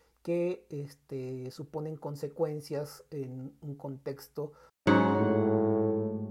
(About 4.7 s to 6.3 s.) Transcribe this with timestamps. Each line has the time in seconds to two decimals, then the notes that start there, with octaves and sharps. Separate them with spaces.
4.87 G#2 F#3 C#4 F#5
5.18 A2